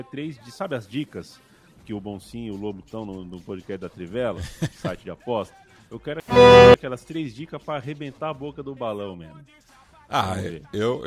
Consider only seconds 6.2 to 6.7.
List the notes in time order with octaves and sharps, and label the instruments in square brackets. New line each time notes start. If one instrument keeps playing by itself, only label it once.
[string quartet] E2 B2 G3 B3 B4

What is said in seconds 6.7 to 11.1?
aquelas três dicas para arrebentar a boca do balão mesmo. Ah, eu,